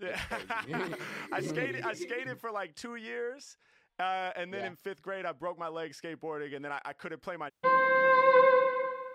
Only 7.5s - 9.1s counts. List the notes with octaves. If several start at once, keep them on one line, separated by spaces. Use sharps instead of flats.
C5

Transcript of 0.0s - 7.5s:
It's crazy. I skated. I skated for like two years, uh, and then Yeah. in fifth grade, I broke my leg skateboarding, and then I, I couldn't play my